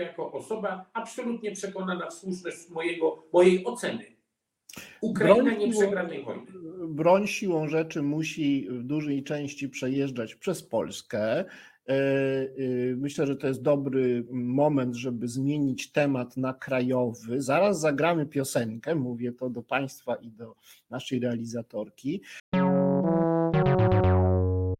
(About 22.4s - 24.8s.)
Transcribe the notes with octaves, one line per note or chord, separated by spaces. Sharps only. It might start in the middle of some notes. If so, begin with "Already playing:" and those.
C#3 F#3
E3
D#3 F#3
C#3
A2
G#2
F#2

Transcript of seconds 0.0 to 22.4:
jako osoba absolutnie przekonana w słuszność mojego, mojej oceny Ukraina broń nie przegra tej wojny. Broń siłą rzeczy musi w dużej części przejeżdżać przez Polskę. E, e, myślę, że to jest dobry moment, żeby zmienić temat na krajowy. Zaraz zagramy piosenkę, mówię to do Państwa i do naszej realizatorki.